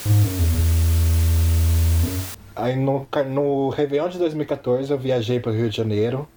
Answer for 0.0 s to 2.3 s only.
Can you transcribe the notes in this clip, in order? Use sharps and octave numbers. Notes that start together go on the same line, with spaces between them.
G#2
F#2
E2
E2
F#2